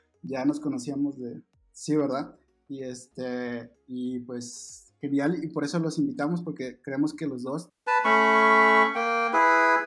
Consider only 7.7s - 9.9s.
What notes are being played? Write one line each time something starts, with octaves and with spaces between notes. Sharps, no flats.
B4 A5
A3 C#4 B5 C#6
A#3 G5
E4 G#4 B4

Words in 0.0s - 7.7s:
ya nos conocíamos de, sí, ¿verdad? Y este, y pues genial, y por eso los invitamos, porque creemos que los dos